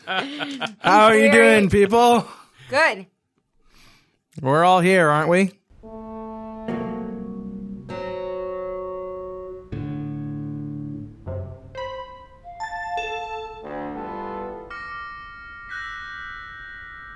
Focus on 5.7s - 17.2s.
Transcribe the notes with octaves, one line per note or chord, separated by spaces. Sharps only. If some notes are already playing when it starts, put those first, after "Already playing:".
A3
C2 F#3 A#3
F#3 C4
A2 D3
F#2 C3
C5 B5
F5
A5 A6
A4
D2
E3 G3 B3 F4 A4
D6 F6 A#6 C#7
E6 F#6 G6 A#6 B6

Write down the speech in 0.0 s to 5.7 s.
How are you doing, people? Good. We're all here, aren't we?